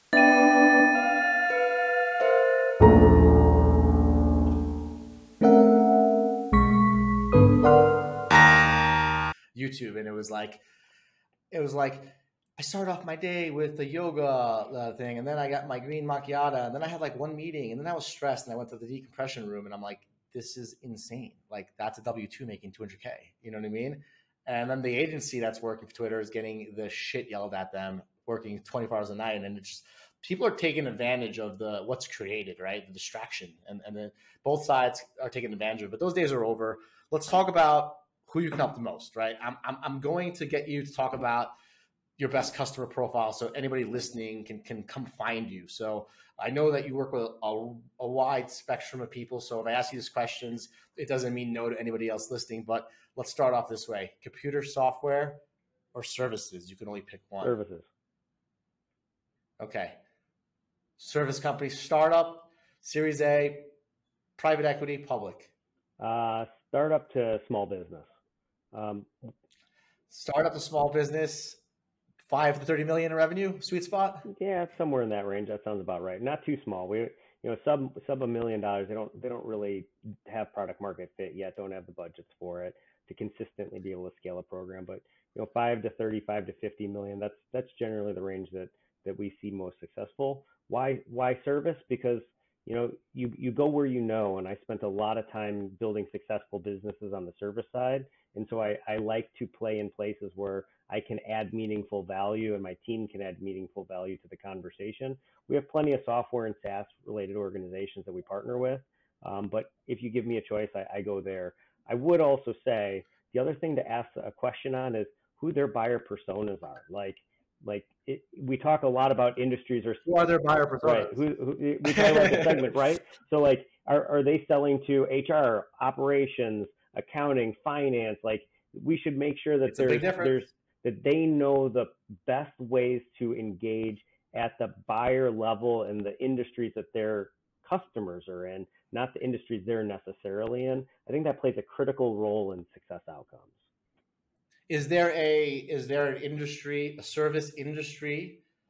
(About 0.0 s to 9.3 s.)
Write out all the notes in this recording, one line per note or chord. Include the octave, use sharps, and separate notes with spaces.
B3 D4 E5 G5 A6 D#7
F5
B4
A#4 C5 E5
D#1 A#1 F3 A3 A#5
A3 C4 C#4 A#4 E5 F#5
B1 G#3 C#6 B6
G#2 D3 B3 A4 B4 D#6
A#4 D5 F#5 C6 F6
D#2 A#5 A#6